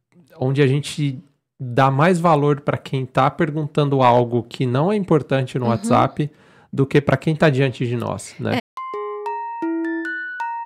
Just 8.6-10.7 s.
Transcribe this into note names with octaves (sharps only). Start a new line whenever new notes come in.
C6
G#4
A#5
E4
A6
F#6
A#5